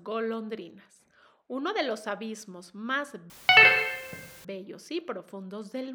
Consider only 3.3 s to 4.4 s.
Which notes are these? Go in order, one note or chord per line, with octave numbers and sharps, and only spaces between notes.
F#5
A4
C5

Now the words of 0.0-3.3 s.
golondrinas, uno de los abismos más